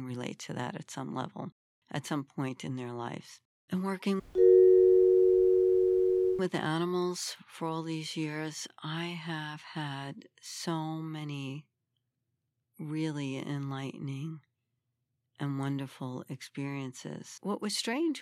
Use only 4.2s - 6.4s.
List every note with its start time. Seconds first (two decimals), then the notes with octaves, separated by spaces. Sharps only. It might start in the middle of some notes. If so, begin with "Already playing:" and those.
4.35 F#4 A#4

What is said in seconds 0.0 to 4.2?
relate to that at some level, at some point in their lives. And working